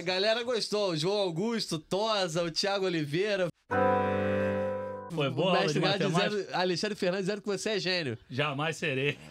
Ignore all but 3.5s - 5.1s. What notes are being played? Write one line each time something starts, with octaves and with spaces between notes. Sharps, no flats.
G2 D3 B3 C4 B4 C5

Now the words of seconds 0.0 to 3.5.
galera gostou. O João Augusto, Tosa, o Thiago Oliveira.